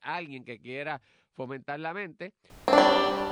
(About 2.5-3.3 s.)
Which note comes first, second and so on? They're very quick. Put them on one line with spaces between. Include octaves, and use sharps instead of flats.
C4 D4 G3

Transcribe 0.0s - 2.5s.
Alguien que quiera fomentar la mente,